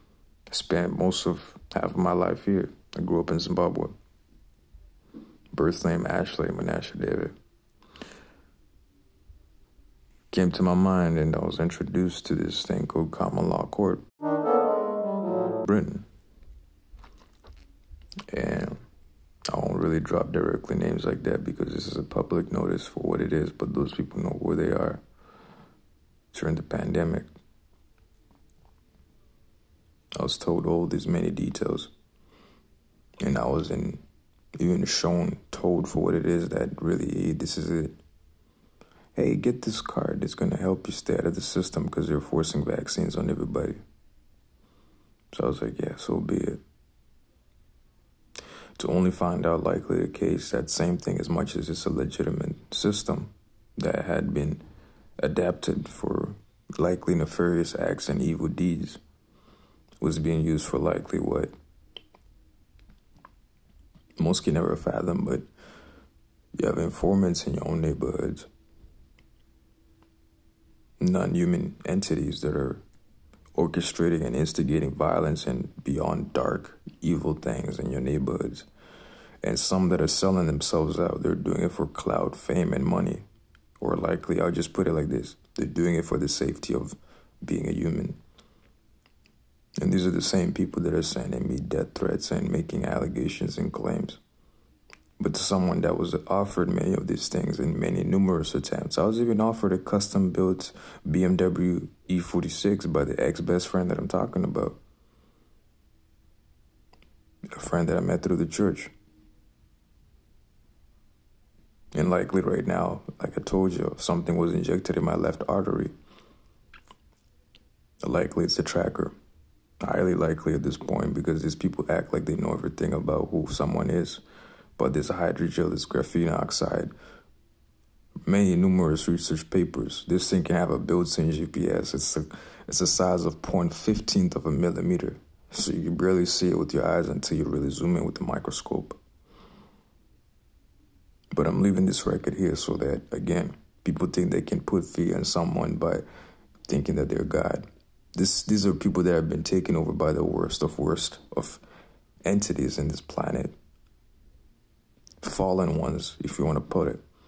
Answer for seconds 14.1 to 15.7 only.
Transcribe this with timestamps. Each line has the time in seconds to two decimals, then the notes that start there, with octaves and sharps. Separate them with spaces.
14.22 D#3 D4 D#4
14.43 A#3 B3 C#4 A4
14.63 G#3
15.01 G3
15.19 A2 F3 F#3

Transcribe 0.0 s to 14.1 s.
spent most of half of my life here. I grew up in Zimbabwe. Birth name Ashley Menashe David. Came to my mind and I was introduced to this thing called Common Law Court,